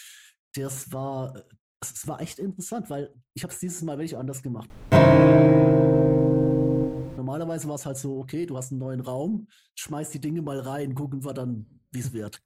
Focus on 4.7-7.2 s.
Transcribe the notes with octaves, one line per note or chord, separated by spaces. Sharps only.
C3 D#3 C#4 D#4 E4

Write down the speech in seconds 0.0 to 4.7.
Das war es war echt interessant, weil ich habe es dieses Mal wirklich anders gemacht.